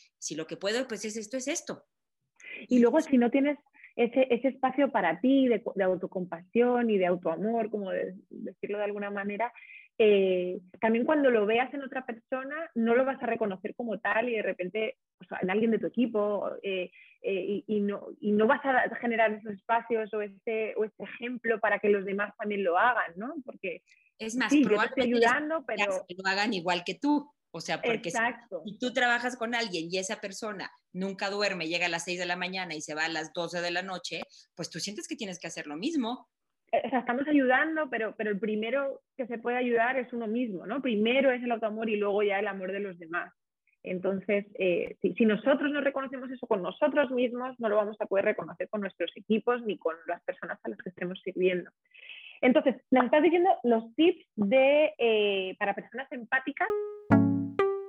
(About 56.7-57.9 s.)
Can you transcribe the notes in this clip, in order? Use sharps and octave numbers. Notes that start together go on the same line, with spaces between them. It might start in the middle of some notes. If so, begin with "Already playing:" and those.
Already playing: G#4
A2 F#3 A3 C#4
G4